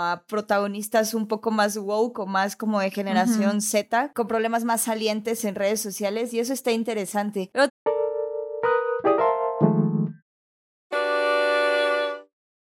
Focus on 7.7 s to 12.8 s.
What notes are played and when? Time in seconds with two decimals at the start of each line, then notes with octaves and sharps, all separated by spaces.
7.86 A4 A#4 D5
8.63 A#4 B4 D#6 F#6
9.04 E4 G4 G#4 D5 D#6
9.18 A#4 C5 E5 F5 A5 C6
9.61 D#3 F3 G#3 A3
10.91 D4 F#4 G4 B4 D5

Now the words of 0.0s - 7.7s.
a protagonistas un poco más woke o más como de generación Z, con problemas más salientes en redes sociales y eso está interesante. Pero